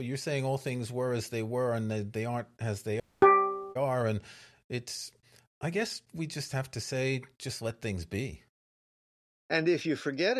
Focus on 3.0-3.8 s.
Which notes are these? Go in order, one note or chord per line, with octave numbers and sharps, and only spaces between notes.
G4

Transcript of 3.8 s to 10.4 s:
are. And it's, I guess we just have to say, just let things be. And if you forget